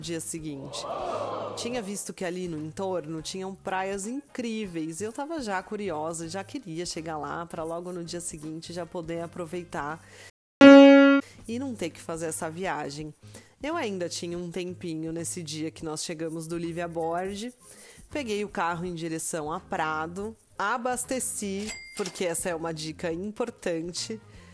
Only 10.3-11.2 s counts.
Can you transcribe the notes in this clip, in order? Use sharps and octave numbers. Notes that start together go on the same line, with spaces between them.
C#4